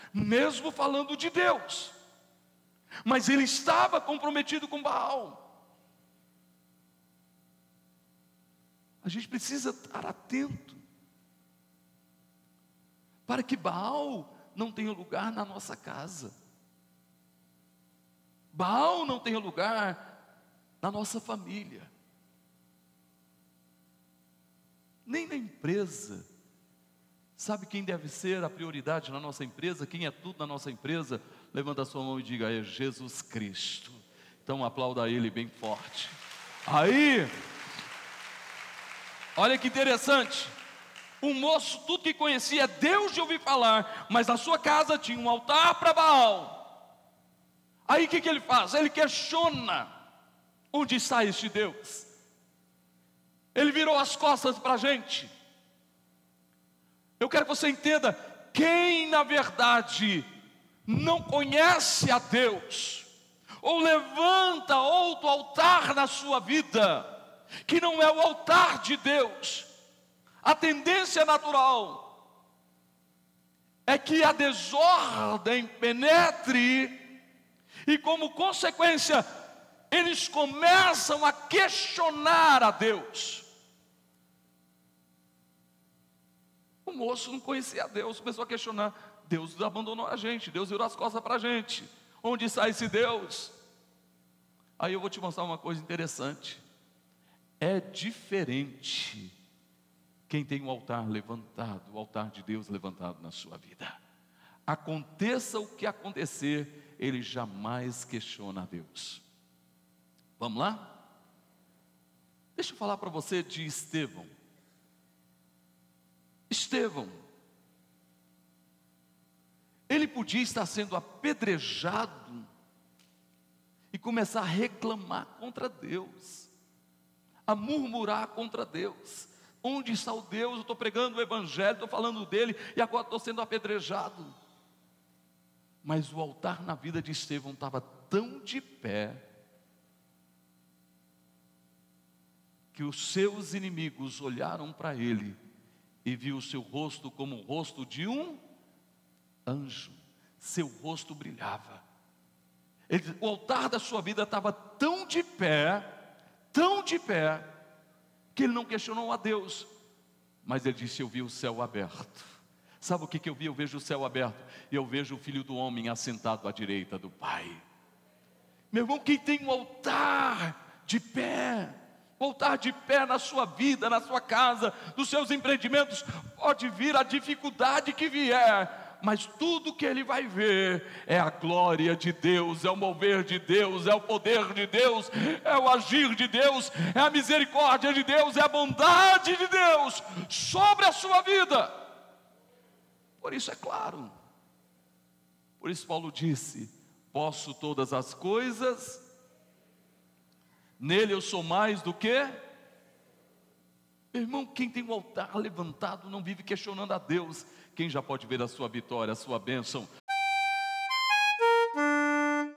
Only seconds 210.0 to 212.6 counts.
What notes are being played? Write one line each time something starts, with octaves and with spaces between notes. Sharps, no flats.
G5
C6
G#5
A#4
D4